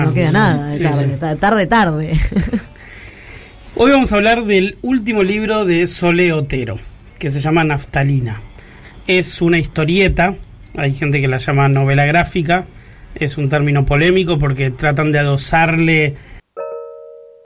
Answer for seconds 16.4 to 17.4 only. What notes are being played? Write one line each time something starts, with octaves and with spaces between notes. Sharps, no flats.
A#4 C#5 D#5 A#5
A#4